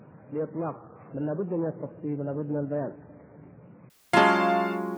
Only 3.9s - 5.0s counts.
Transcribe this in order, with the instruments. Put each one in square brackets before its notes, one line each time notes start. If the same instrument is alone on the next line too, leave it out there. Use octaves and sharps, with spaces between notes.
[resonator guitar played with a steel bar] F#3 G#3 [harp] C#4 F4 [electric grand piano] F5 A5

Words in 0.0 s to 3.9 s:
بإطلاق بل لابد من التفصيل ولابد من البيان.